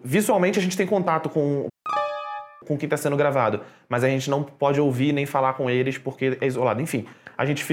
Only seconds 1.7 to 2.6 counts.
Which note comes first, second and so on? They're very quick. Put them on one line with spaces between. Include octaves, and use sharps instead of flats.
D#6 D6 G#5 D5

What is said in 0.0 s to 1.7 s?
visualmente a gente tem contato com,